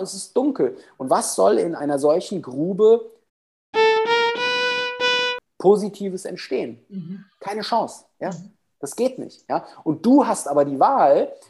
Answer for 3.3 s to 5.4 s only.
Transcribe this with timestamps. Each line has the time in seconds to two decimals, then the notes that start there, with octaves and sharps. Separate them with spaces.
3.75 A4
4.07 A#4
4.37 B4
5.01 B4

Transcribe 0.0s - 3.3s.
es ist dunkel. Und was soll in einer solchen Grube